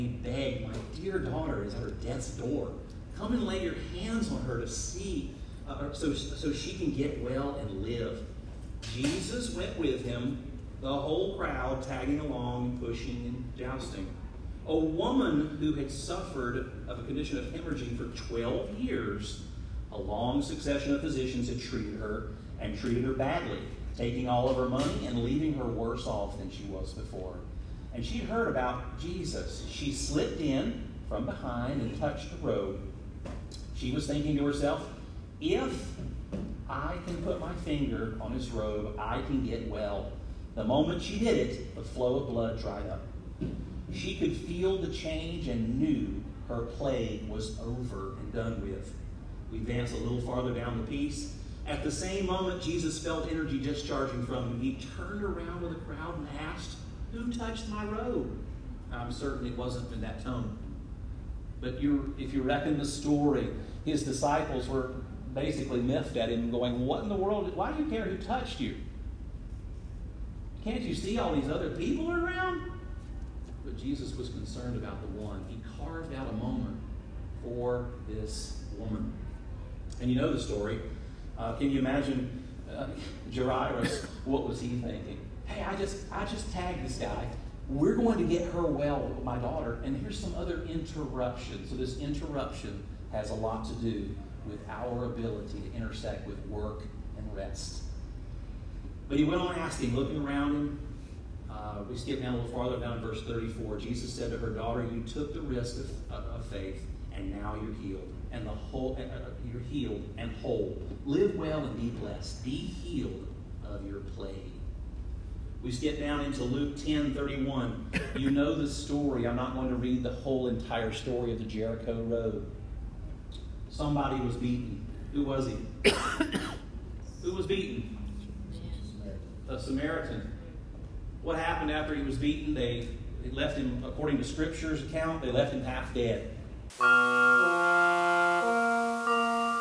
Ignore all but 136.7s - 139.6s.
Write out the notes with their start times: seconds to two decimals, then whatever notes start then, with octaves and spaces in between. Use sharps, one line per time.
136.81 B2 C#6 D6 F6
137.41 F3
138.43 A#3
139.07 A#3 D6